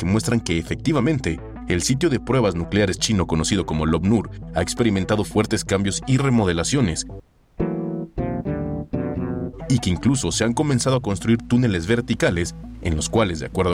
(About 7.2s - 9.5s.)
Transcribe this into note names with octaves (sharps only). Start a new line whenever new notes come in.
E3 F#3 A3 A#3
A#1 D#2 C3 F3
A1 D#2 D3 G3
F2 B2 D3
D1 F2 B2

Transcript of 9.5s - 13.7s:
y que incluso se han comenzado a construir túneles verticales en los cuales, de acuerdo